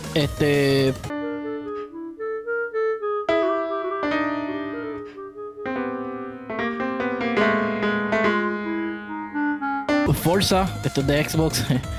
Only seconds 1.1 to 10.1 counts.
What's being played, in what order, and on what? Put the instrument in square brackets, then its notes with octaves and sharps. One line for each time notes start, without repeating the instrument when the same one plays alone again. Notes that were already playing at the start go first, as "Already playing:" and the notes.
Already playing: [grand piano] D4
[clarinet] A#4
A4
G#4
E4
A4
A#4
A4
G#4
[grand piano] E4 [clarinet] G#4
[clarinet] F#4
G4
G4
F#4
G4
[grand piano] D4
D#4
[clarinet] F#4
G4
A#4
A4
G#4
G4
G#4
G#4
[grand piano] C4
[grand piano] B3 [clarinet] G4
[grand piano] A3
[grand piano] A#3 [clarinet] G4
[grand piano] C4
B3
A#3
G#3
A3
G#3
A3
[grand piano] G#3 [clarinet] F4
[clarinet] E4
D#4
D4
C#4
[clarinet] C4 [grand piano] D4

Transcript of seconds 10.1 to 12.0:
Forza, esto es de Xbox.